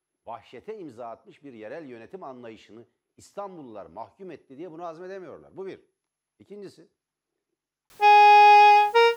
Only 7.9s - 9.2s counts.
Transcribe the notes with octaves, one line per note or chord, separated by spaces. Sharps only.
G#4
A#4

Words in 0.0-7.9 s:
vahşete imza atmış bir yerel yönetim anlayışını İstanbullular mahkum etti diye bunu hazmedemiyorlar. Bu bir. İkincisi,